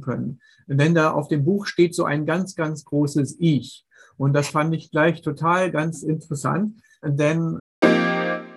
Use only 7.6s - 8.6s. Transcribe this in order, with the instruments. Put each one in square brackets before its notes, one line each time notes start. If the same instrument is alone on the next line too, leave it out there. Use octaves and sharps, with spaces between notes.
[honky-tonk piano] F3 A#3 C4 D#4 G4